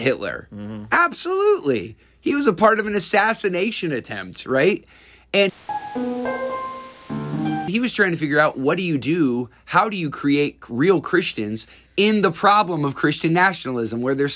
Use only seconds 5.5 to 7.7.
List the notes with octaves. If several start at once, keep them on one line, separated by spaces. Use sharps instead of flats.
G#5
B3
C5
C6
D2
D#3
G5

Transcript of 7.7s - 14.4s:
he was trying to figure out what do you do? How do you create real Christians in the problem of Christian nationalism where there's